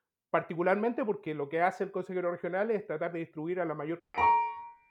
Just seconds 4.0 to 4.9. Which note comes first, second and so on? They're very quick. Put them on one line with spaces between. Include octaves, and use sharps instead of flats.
D7 A#5 C#6